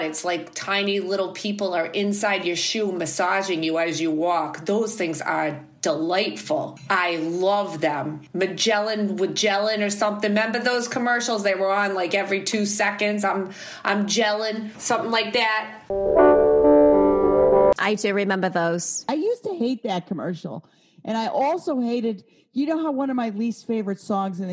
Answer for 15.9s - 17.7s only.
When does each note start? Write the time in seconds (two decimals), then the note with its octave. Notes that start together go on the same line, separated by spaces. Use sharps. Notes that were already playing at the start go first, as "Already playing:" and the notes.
Already playing: G3
16.04 D2
16.14 E4
16.18 D4 F#4
16.33 D3
16.63 D2 D4
16.93 G3
17.23 D2
17.52 G3